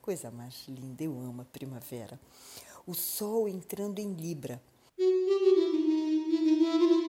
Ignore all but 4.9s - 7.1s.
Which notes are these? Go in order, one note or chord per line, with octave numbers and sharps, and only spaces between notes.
F#4
G4
F#4
E4
D#4
D#4
E4
D#4
E4
F4
E4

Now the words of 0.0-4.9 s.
Coisa mais linda, eu amo a primavera. O sol entrando em Libra.